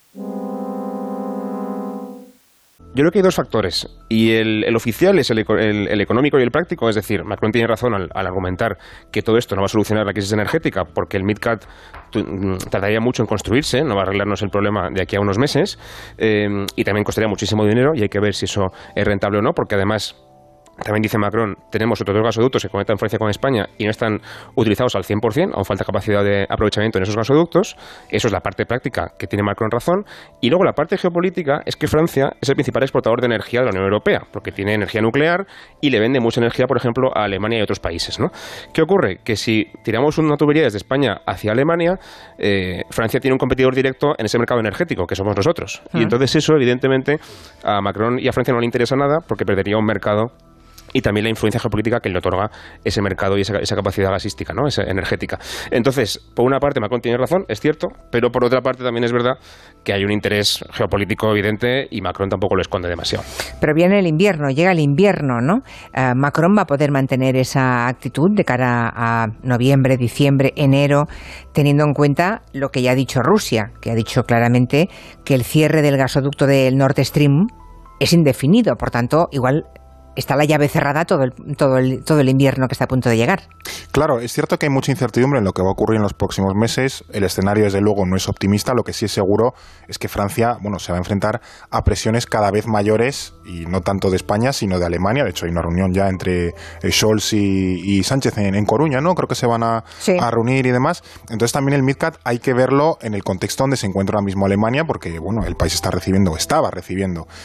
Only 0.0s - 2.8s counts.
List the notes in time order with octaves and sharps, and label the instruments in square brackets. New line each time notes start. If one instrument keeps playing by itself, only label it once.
[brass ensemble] G3 G#3 B3 C4